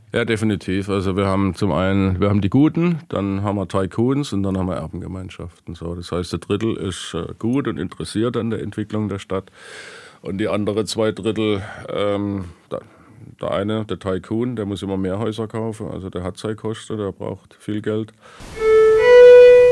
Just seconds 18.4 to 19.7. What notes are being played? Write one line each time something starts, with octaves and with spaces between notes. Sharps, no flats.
A4
B4